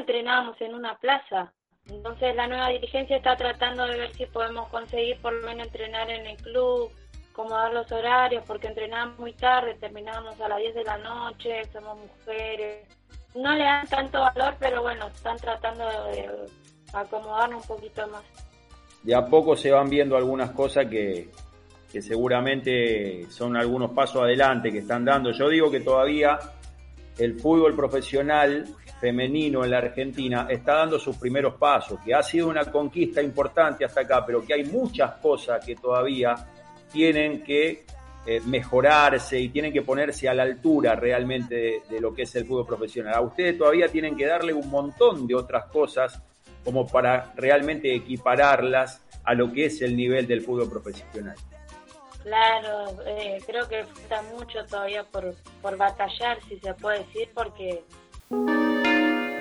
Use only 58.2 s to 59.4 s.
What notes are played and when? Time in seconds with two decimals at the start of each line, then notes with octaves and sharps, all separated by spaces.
58.31 B3 G#4
58.48 D#4 C#5 D5
58.85 F4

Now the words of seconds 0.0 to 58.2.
entrenábamos en una plaza, entonces la nueva dirigencia está tratando de ver si podemos conseguir por lo menos entrenar en el club, acomodar los horarios, porque entrenamos muy tarde, terminábamos a las 10 de la noche, somos mujeres, no le dan tanto valor, pero bueno, están tratando de acomodarnos un poquito más. De a poco se van viendo algunas cosas que, que seguramente son algunos pasos adelante que están dando. Yo digo que todavía el fútbol profesional femenino en la Argentina está dando sus primeros pasos, que ha sido una conquista importante hasta acá, pero que hay muchas cosas que todavía tienen que eh, mejorarse y tienen que ponerse a la altura realmente de, lo que es el fútbol profesional. A ustedes todavía tienen que darle un montón de otras cosas como para realmente equipararlas a lo que es el nivel del fútbol profesional. Claro, eh, creo que falta mucho todavía por, por batallar, si se puede decir, porque